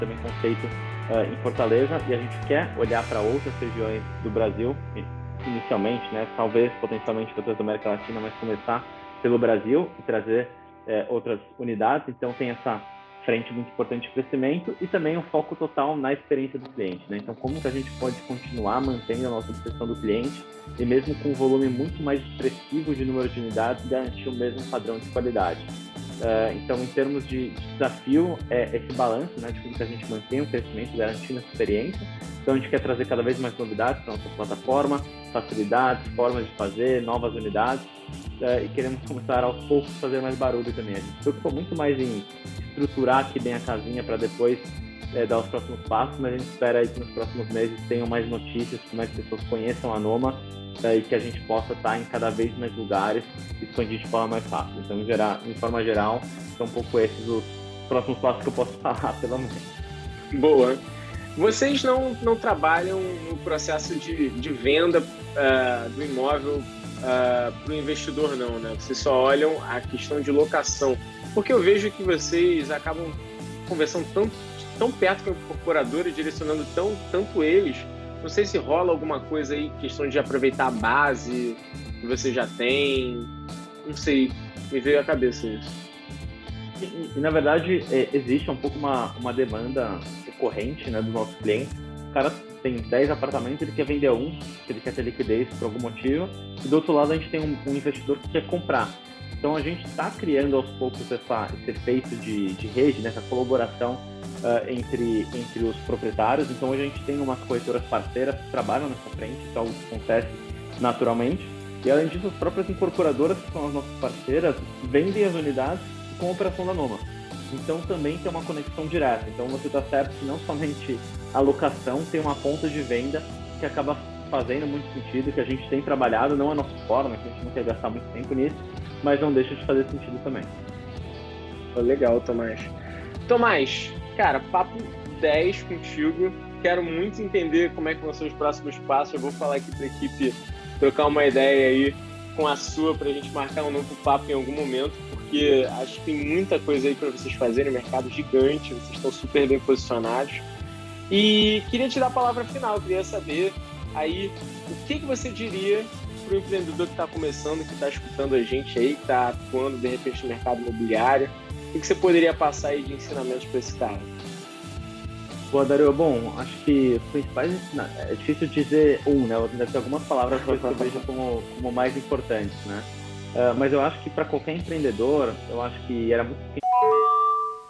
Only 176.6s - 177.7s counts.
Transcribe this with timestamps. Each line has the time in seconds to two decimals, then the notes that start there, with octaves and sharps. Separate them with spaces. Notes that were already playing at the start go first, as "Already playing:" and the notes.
176.63 F#5
176.72 B5
176.82 A4
176.91 D6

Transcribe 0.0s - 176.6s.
também conceito uh, em Fortaleza e a gente quer olhar para outras regiões do Brasil, inicialmente, né? Talvez potencialmente para toda a América Latina, mas começar pelo Brasil e trazer uh, outras unidades. Então tem essa frente muito importante de crescimento e também um foco total na experiência do cliente. Né? Então, como que a gente pode continuar mantendo a nossa obsessão do cliente e mesmo com um volume muito mais expressivo de número de unidades, garantir o mesmo padrão de qualidade. Uh, então, em termos de, desafio, é esse balanço, né, de como que a gente mantém o crescimento, garantindo essa experiência. Então, a gente quer trazer cada vez mais novidades para nossa plataforma, facilidades, formas de fazer, novas unidades, uh, e queremos começar aos poucos a fazer mais barulho também. A gente preocupou muito mais em estruturar aqui bem a casinha para depois é, dar os próximos passos, mas a gente espera aí que nos próximos meses tenham mais notícias, que mais pessoas conheçam a Noma é, e que a gente possa estar em cada vez mais lugares expandir de forma mais fácil. Então, em, geral, em forma geral, são um pouco esses os próximos passos que eu posso falar, pelo menos. Boa. Vocês não, não trabalham no processo de, de venda uh, do imóvel uh, para o investidor, não, né? Vocês só olham a questão de locação. Porque eu vejo que vocês acabam conversando tão, tão perto com o incorporador e direcionando tão, tanto eles. Não sei se rola alguma coisa aí, questão de aproveitar a base que você já tem. Não sei, me veio à cabeça isso. E, na verdade, é, existe um pouco uma, uma demanda recorrente né, dos nossos clientes. O cara tem 10 apartamentos, ele quer vender um, ele quer ter liquidez por algum motivo. E do outro lado, a gente tem um, um investidor que quer comprar. Então a gente está criando aos poucos essa, esse efeito de, de rede, né, essa colaboração uh, entre, entre os proprietários. Então hoje a gente tem umas corretoras parceiras que trabalham nessa frente, então acontece naturalmente. E além disso, as próprias incorporadoras, que são as nossas parceiras, vendem as unidades com a operação da Noma. Então também tem uma conexão direta. Então você está certo que não somente a locação tem uma ponta de venda que acaba fazendo muito sentido, que a gente tem trabalhado, não é nosso forma, que a gente não quer gastar muito tempo nisso, mas não deixa de fazer sentido também. Legal, Tomás. Tomás, cara, papo 10 contigo. Quero muito entender como é que vão ser os próximos passos. Eu vou falar aqui para a equipe trocar uma ideia aí com a sua para a gente marcar um novo papo em algum momento, porque acho que tem muita coisa aí para vocês fazerem, mercado gigante, vocês estão super bem posicionados. E queria te dar a palavra final, queria saber aí o que, que você diria para o empreendedor que está começando, que está escutando a gente aí, que está atuando de repente no mercado imobiliário? O que você poderia passar aí de ensinamentos para esse cara? Boa, Dario. Bom, acho que os principais é difícil dizer um, né? Deve ter algumas palavras que eu vejo como, como mais importantes, né? Uh, mas eu acho que para qualquer empreendedor, eu acho que era muito o que